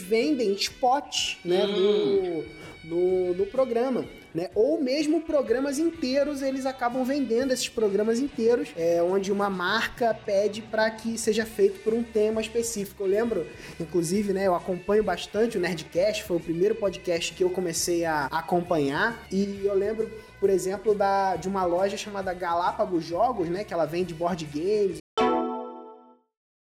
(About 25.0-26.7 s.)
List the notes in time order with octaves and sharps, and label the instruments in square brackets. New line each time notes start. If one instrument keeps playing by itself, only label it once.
[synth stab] B3 E4 F#4 A4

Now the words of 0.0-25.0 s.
vendem spots, né, hum. do no, no programa. Né? Ou mesmo programas inteiros, eles acabam vendendo esses programas inteiros, é, onde uma marca pede para que seja feito por um tema específico. Eu lembro, inclusive, né, eu acompanho bastante o Nerdcast, foi o primeiro podcast que eu comecei a acompanhar, e eu lembro por exemplo, da, de uma loja chamada Galápagos Jogos, né? Que ela vende board games